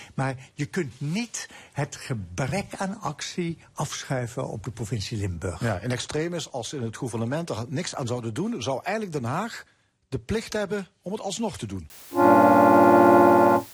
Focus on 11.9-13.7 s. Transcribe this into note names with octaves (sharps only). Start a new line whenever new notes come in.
G2 A#2 C#4 D4 F4